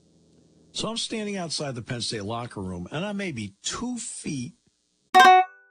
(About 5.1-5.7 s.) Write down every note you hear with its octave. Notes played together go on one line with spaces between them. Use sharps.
F#4
C5
F#4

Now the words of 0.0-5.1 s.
So I'm standing outside the Penn State locker room, and I may be two feet